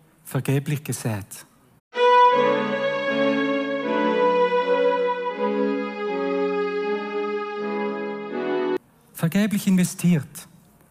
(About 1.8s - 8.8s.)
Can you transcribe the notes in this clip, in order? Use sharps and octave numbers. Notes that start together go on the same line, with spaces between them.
B4
D3 G#3 B3 D4 C#5
D3 A3 C#4
F#3 A3 D4 B4
F#3 C#4
G#3 C#4 G#4
F#3 C#4
G#3 D4
E3 G#3 C#4
E3 B3 D4 F#4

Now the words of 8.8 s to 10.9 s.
vergeblich investiert.